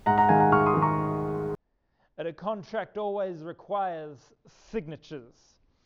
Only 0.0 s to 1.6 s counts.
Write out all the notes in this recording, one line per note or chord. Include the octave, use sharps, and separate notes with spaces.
G#2 F#5 A#5
F#5 A#5
D#3 G#3 F5 G#5
F#5 A#5
G#2 C#6 F6
C6 D#6
D#3 G#3
A#5 C#6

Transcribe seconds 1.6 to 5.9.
And a contract always requires signatures.